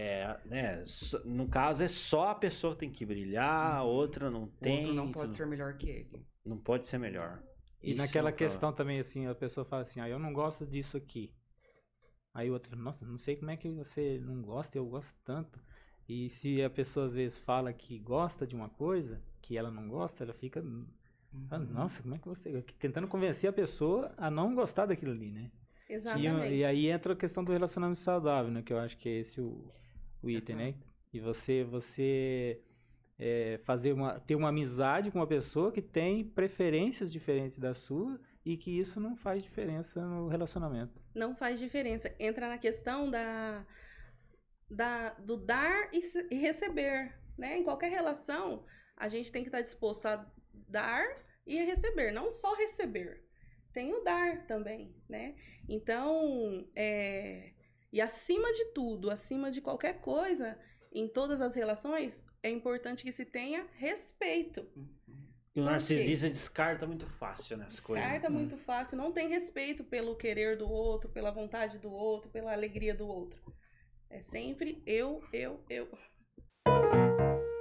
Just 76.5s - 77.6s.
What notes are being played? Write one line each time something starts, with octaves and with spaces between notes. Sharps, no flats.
C#2 B4
A#4
G#4
B2 F#3 A#4
C#2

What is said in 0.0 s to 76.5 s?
é, né, no caso, é só a pessoa que tem que brilhar, a outra não O tem. outro não tu pode ser melhor que ele. Não pode ser melhor. E Isso naquela é questão também, assim, a pessoa fala assim, ah, eu não gosto disso aqui. Aí o outro, nossa, não sei como é que você não gosta, eu gosto tanto. E se a pessoa às vezes fala que gosta de uma coisa, que ela não gosta, ela fica, ah, Uhum. nossa, como é que você... Tentando convencer a pessoa a não gostar daquilo ali, né? E, Exatamente. e aí entra a questão do relacionamento saudável, né? Que eu acho que é esse o, o item, né? E você, você é, fazer uma, ter uma amizade com uma pessoa que tem preferências diferentes da sua e que isso não faz diferença no relacionamento. Não faz diferença. Entra na questão da, da do dar e, e receber, né? Em qualquer relação, a gente tem que estar disposto a dar e a receber, não só receber. Tem o dar também, né? Então, é, e acima de tudo, acima de qualquer coisa, em todas as relações, é importante que se tenha respeito. E o narcisista descarta muito fácil né, as coisas. Certo, é muito fácil. Não tem respeito pelo querer do outro, pela vontade do outro, pela alegria do outro. É sempre eu, eu, eu.